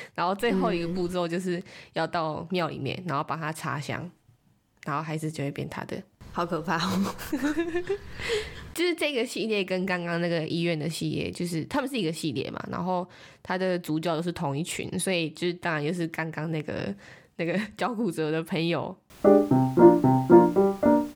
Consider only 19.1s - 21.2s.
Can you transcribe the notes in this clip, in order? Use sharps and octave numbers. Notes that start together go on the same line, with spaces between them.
G#3 D4 G4
C3
F3 A#3 D4 F4
C3
F3 A#3 D4 F4
G3
A#3 D4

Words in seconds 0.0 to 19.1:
然后最后一个步骤就是要到庙里面，然后帮他插香，然后孩子就会变他的。好可怕哦！就是这个系列跟刚刚那个医院的系列，就是他们是一个系列嘛，然后他的主角都是同一群，所以就是当然就是刚刚那个那个脚骨折的朋友，